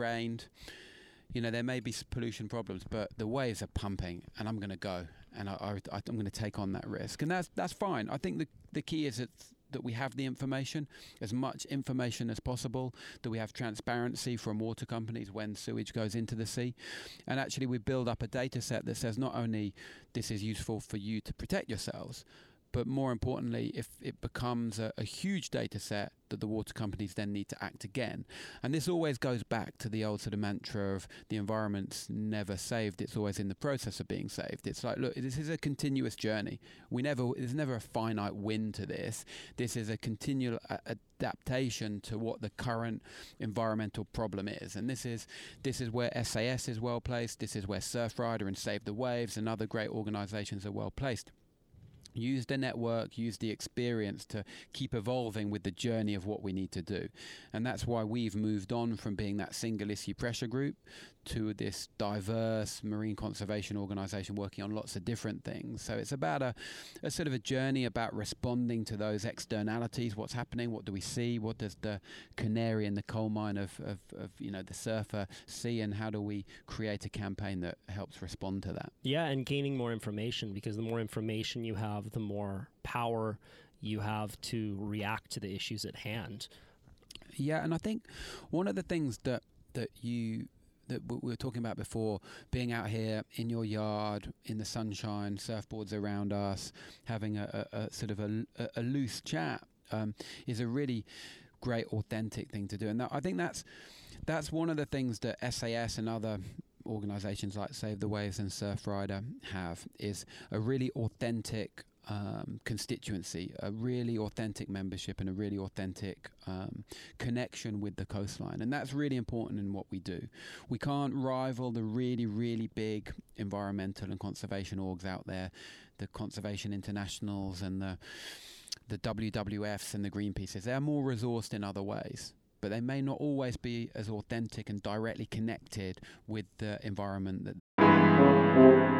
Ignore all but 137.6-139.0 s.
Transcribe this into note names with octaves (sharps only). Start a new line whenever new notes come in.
G2 E3 G#3 B3
C#3
C3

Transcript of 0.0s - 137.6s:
rained you know there may be pollution problems but the waves are pumping and I'm going to go and I, I, I'm going to take on that risk. And that's that's fine. I think the the key is that that we have the information as much information as possible that we have transparency from water companies when sewage goes into the sea. And actually we build up a data set that says not only this is useful for you to protect yourselves but more importantly, if it becomes a, a, huge data set that the water companies then need to act again. And this always goes back to the old sort of mantra of the environment's never saved, it's always in the process of being saved. It's like, look, this is a continuous journey. We never, there's never a finite win to this. This is a continual a- adaptation to what the current environmental problem is. And this is, this is where SAS is well placed. This is where Surfrider and Save the Waves and other great organizations are well placed use the network, use the experience to keep evolving with the journey of what we need to do. And that's why we've moved on from being that single issue pressure group to this diverse marine conservation organization working on lots of different things. So it's about a, a sort of a journey about responding to those externalities, what's happening, what do we see, what does the canary in the coal mine of, of, of you know the surfer see and how do we create a campaign that helps respond to that. Yeah, and gaining more information because the more information you have, the more power you have to react to the issues at hand. Yeah, and I think one of the things that that you that we were talking about before, being out here in your yard in the sunshine, surfboards around us, having a, a, a sort of a, a loose chat, um, is a really great authentic thing to do, and that, I think that's that's one of the things that SAS and other organisations like Save the Waves and Surfrider have is a really authentic um, constituency, a really authentic membership, and a really authentic um, connection with the coastline. And that's really important in what we do. We can't rival the really, really big environmental and conservation orgs out there, the Conservation Internationals and the the WWFs and the Greenpeaces. They're more resourced in other ways but they may not always be as authentic and directly connected with the environment that